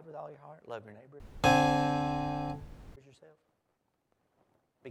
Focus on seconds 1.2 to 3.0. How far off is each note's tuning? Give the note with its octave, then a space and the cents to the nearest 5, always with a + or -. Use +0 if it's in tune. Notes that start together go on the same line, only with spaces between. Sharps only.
D3 -15 C4 +0 G#5 +0